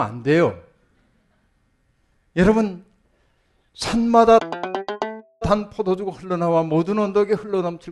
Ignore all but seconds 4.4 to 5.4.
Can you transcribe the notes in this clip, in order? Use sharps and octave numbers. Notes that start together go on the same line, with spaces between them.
E3
F3
F#3
G3
G#3
A3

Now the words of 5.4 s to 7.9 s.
단 포도주가 흘러나와 모든 언덕에 흘러넘칠